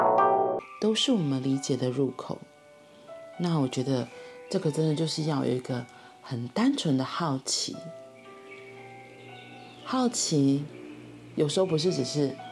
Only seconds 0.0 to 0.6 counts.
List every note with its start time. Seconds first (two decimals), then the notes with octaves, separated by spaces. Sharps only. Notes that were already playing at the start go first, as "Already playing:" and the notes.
Already playing: B1 A2 F#3
0.18 G4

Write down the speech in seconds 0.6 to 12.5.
都是我们理解的入口。那我觉得，这个真的就是要有一个很单纯的好奇。好奇，有时候不是只是